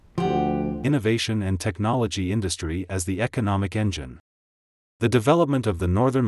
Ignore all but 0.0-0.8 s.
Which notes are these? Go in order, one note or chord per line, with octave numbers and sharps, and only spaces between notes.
D2 F3 G4 F#5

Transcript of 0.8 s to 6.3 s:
innovation and technology industry as the economic engine. The development of the northern